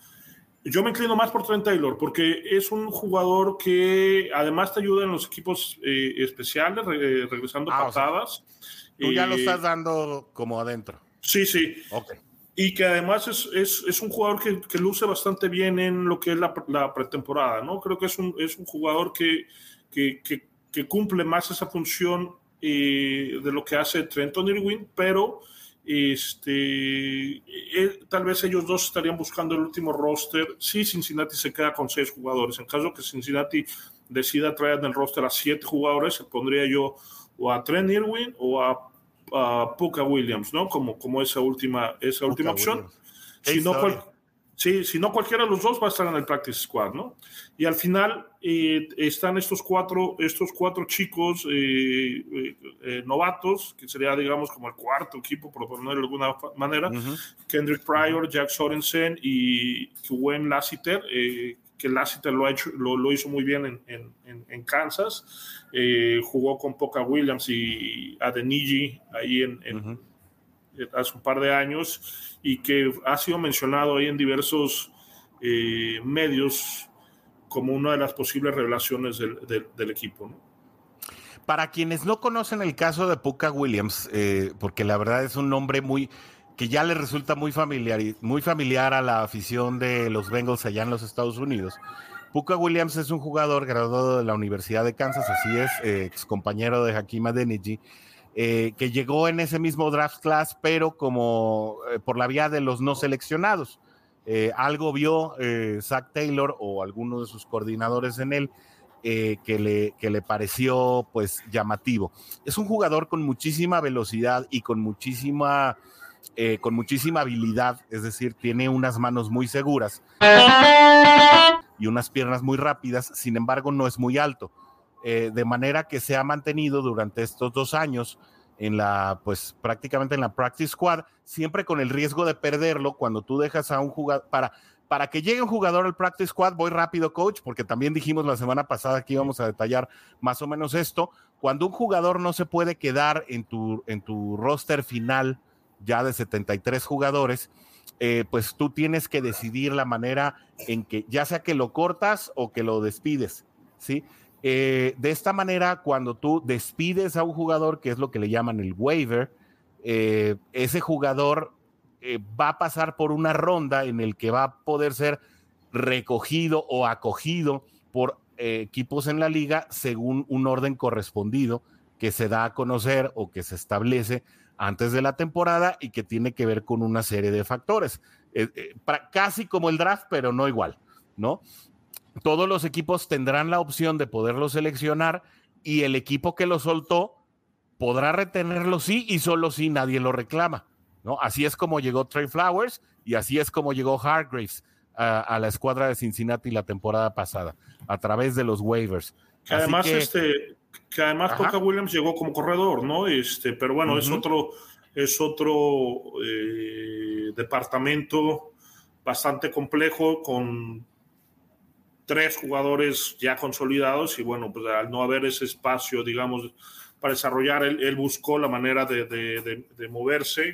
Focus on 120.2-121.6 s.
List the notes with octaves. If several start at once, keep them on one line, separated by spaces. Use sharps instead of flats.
G#3
B3
C4
D4
D4
D4
E4